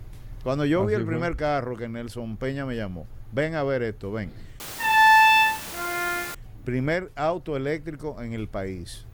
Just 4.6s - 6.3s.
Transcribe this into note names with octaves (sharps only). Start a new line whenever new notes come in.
A5
F4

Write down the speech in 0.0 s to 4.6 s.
Cuando yo vi el fue. primer carro que Nelson Peña me llamó, ven a ver esto, ven.